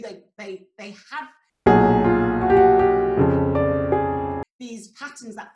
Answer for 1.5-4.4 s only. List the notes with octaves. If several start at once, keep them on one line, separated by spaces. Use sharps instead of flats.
B1 A#2 F#3 G#4
F4
F#4
G4
F#4
G4
F2 C#3 F3
D5
G#4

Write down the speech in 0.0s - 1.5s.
they they they have